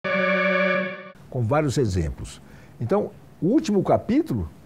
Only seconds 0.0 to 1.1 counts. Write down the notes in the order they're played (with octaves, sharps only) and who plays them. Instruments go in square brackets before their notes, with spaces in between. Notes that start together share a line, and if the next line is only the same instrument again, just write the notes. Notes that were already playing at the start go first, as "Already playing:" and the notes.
[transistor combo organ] F#3 C#5 D5